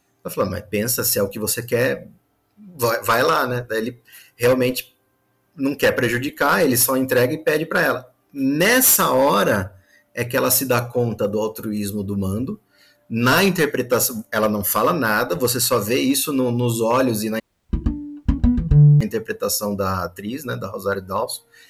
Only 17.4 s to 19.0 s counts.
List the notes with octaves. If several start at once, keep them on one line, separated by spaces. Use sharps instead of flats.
E4
D4
C#4
B3
E3
D3